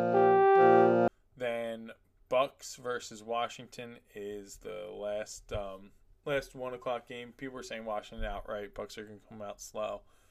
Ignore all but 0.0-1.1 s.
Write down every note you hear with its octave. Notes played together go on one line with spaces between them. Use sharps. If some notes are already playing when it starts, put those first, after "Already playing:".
Already playing: A#2 F3
G4
A#2 F3